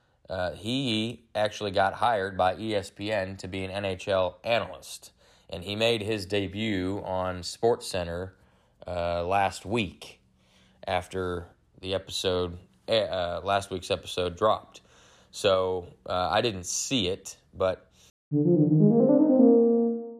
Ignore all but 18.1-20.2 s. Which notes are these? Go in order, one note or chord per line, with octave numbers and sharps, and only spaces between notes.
D3
F3
D#3
D3
D#3
G#3
A#3
C4
D4
D#4
C4
A#3